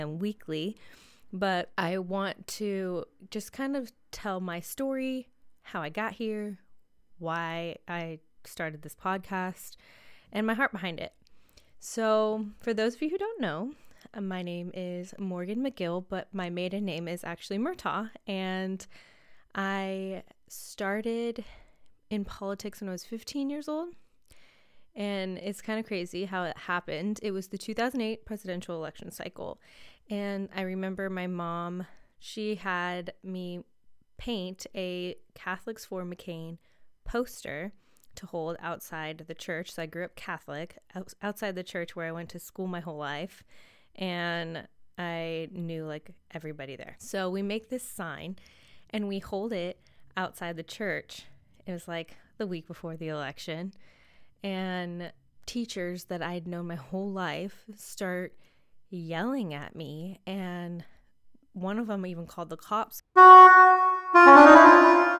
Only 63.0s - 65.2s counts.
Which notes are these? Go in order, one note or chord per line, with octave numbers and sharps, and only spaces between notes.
F#4
F4
C#4
D4
D#4
E4
F4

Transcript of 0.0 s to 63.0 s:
them weekly. But I want to just kind of tell my story, how I got here, why I started this podcast, and my heart behind it. So, for those of you who don't know, uh, my name is Morgan MaGill, but my maiden name is actually Murtaugh. And I started in politics when I was 15 years old. And it's kind of crazy how it happened. It was the 2008 presidential election cycle. And I remember my mom, she had me paint a Catholics for McCain poster to hold outside the church. So I grew up Catholic, outside the church where I went to school my whole life and I knew like everybody there. So we make this sign and we hold it outside the church. It was like the week before the election. And teachers that I'd known my whole life start yelling at me. And one of them even called the cops